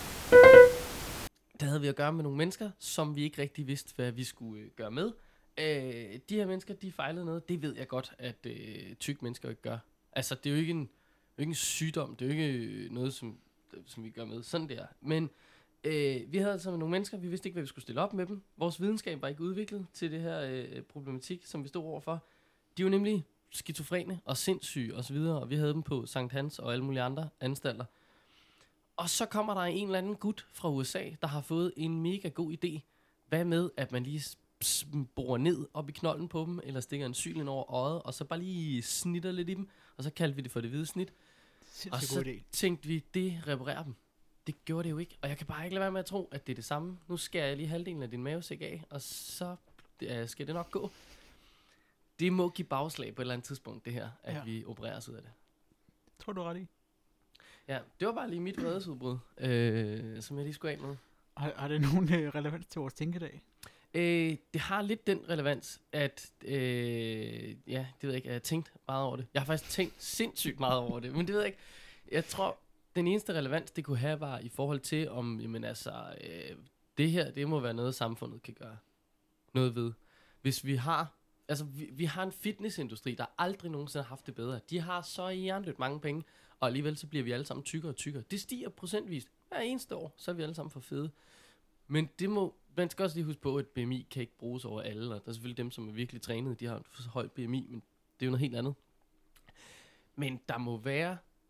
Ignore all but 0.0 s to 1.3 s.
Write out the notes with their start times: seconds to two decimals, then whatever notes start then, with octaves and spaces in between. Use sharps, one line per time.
0.32 B4
0.43 C5
0.53 B4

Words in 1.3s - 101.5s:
der havde vi at gøre med nogle mennesker, som vi ikke rigtig vidste, hvad vi skulle øh, gøre med. Øh, de her mennesker, de fejlede noget. Det ved jeg godt, at øh, tyk mennesker ikke gør. Altså, det er jo ikke en, ikke en sygdom. Det er jo ikke øh, noget, som, som vi gør med. Sådan der. Men øh, vi havde altså nogle mennesker, vi vidste ikke, hvad vi skulle stille op med dem. Vores videnskab var ikke udviklet til det her øh, problematik, som vi stod overfor. De jo nemlig skizofrene og sindssyge osv., og, og vi havde dem på Sankt Hans og alle mulige andre anstalter. Og så kommer der en eller anden gut fra USA, der har fået en mega god idé. Hvad med, at man lige borer ned op i knolden på dem, eller stikker en syl ind over øjet, og så bare lige snitter lidt i dem, og så kaldte vi det for det hvide snit. Og så god idé. tænkte vi, det reparerer dem. Det gjorde det jo ikke, og jeg kan bare ikke lade være med at tro, at det er det samme. Nu skærer jeg lige halvdelen af din mavesæk af, og så øh, skal det nok gå. Det må give bagslag på et eller andet tidspunkt, det her, at Ja. vi opererer os ud af det. Tror du ret i? Ja, det var bare lige mit vredesudbrud, øh, som jeg lige skulle af med. Har, har det nogen øh, relevans til vores tænkedag? Øh, det har lidt den relevans, at, øh, ja, det ved jeg ikke, jeg har tænkt meget over det. Jeg har faktisk tænkt sindssygt meget over det, men det ved jeg ikke. Jeg tror, den eneste relevans, det kunne have, var i forhold til, om, jamen altså, øh, det her, det må være noget, samfundet kan gøre noget ved. Hvis vi har, altså, vi, vi har en fitnessindustri, der aldrig nogensinde har haft det bedre. De har så hjernedødt mange penge, og alligevel så bliver vi alle sammen tykkere og tykkere. Det stiger procentvis. Hver eneste år, så er vi alle sammen for fede. Men det må, man skal også lige huske på, at BMI kan ikke bruges over alle, og der er selvfølgelig dem, som er virkelig trænede, de har et for højt BMI, men det er jo noget helt andet. Men der må være